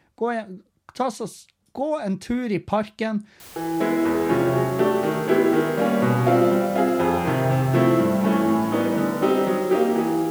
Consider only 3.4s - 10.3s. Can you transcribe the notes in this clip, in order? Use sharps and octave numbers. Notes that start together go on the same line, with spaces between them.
E3
G#3 B3 E4
E2
C3 F3 G#3 C#4
F#3
A3 D4 G4
D#3
G#3 B3 E4 G4
D#3
G3 A#3 C#4
B2
G3 C4 F4
G3
C4 F4 G#4
F2
C3 D#3
C3
F3 A3 C4 E4
G2
E3 A3 C#4
A2
E3 G3 B3 D#4
D3
G3 C4 D#4 G4
F#3
A#3 D#4 G4
E3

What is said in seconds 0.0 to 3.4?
Gå, i, ta så, gå en tur i parken,